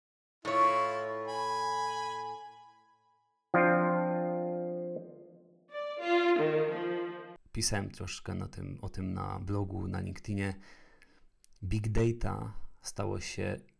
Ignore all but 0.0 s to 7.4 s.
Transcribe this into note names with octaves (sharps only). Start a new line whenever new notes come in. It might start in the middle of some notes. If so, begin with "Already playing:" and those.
A2 E4 F4 C#5
G#5 B5
F3 C4 D4 F4
D5
F4
D#3
F3